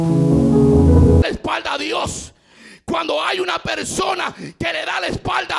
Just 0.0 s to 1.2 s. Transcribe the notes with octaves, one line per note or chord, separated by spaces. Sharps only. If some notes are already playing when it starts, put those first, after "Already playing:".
Already playing: E3
C#3
D#2
C#3 G#4
E2
B4
F1 A#4
G#4